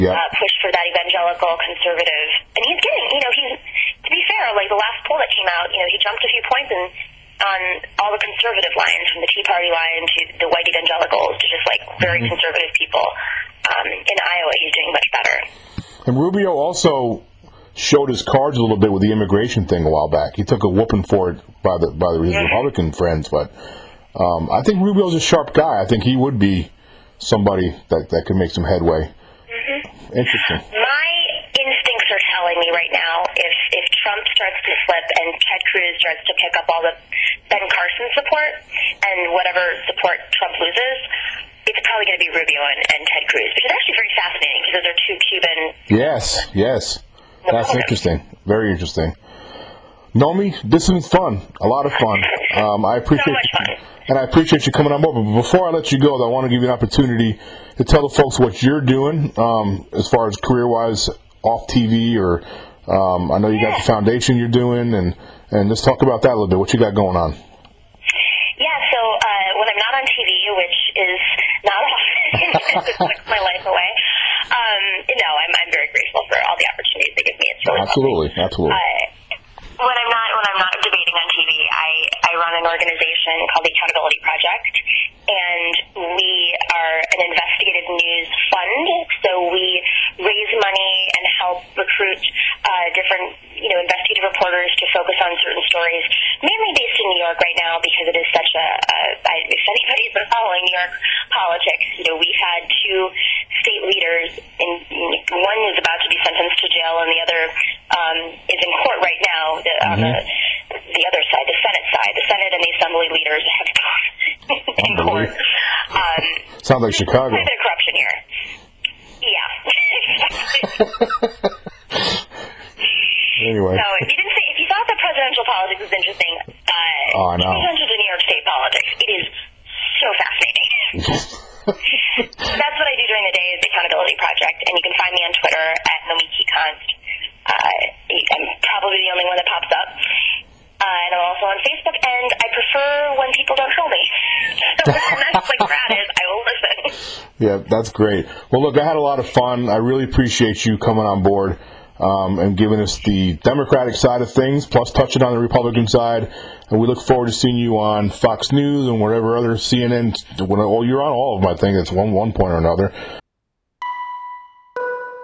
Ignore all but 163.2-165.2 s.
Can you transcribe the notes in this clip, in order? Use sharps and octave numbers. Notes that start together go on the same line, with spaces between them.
B5
B4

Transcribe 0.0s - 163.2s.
Uh, push for that evangelical conservative. And he's getting, you know, he's, to be fair, like the last poll that came out, you know, he jumped a few points in, on all the conservative lines, from the Tea Party line to the white evangelicals to just like very Mm-hmm. conservative people. Um, in Iowa, he's doing much better. And Rubio also showed his cards a little bit with the immigration thing a while back. He took a whooping for it by the by his Republican friends, but um, I think Rubio's a sharp guy. I think he would be somebody that that could make some headway. Interesting. My instincts are telling me right now if if Trump starts to slip and Ted Cruz starts to pick up all the Ben Carson support and whatever support Trump loses, it's probably going to be Rubio and, and Ted Cruz, which is actually very fascinating because those are two Cuban. Yes, yes. That's interesting. Very interesting. Nomi, this been fun. A lot of fun. Um, I appreciate you, and I appreciate you coming on board. But before I let you go, though, I want to give you an opportunity to tell the folks what you're doing um, as far as career-wise off TV, or um, I know you got the foundation you're doing, and and let's talk about that a little bit. What you got going on? Yeah, so uh, when I'm not on TV, which is not often, it my life away. Um, no, I'm, I'm very grateful for all the opportunities they give me. It's really absolutely, lovely. absolutely. Uh, when I'm not when I'm not debating on TV, I, I run an organization called the Accountability Project, and we are an investigative news fund. So we raise money and help recruit uh, different you know investigative reporters to focus on certain stories, mainly based in New York right now because it is such a. a I, if anybody's been following New York politics, you know we've had two state leaders, and one is about to be sentenced to jail, and the other um, is in court right now. The, on the the other side, the Senate side, the Senate and the Assembly leaders have both in court. Um, Sounds like Chicago. quite a bit of corruption here. Yeah. Anyway, So if you didn't say, if you thought that presidential politics was interesting, uh, Oh, I know. attention to New York State politics. It is so fascinating. That's what I do during the day is the Accountability Project, and you can find me on Twitter at Nomiki Konst. Uh, I'm probably the only one that pops up. Uh, and I'm also on Facebook, and I prefer when people don't troll me. So when that's like that is, I will listen. yeah, that's great. Well, look, I had a lot of fun. I really appreciate you coming on board um, and giving us the Democratic side of things, plus touching on the Republican side. And we look forward to seeing you on Fox News and whatever other CNN. Well, you're on all of them, I think. It's one one point or another.